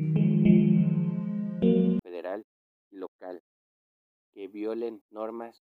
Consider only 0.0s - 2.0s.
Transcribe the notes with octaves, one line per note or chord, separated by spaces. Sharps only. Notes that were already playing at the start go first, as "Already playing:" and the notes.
Already playing: D#3 F#3
F3 G#3
F3 G#3
F#3 A#3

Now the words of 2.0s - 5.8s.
federal y local que violen normas